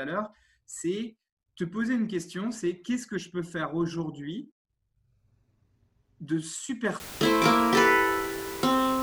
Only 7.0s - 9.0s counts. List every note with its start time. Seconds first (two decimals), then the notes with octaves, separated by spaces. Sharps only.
7.21 A3 E4 C5
7.42 A#3 A#4 D6
7.73 G4 A4 B4
8.63 C4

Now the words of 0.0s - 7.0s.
l'heure, c'est te poser une question, c'est qu'est-ce que je peux faire aujourd'hui de super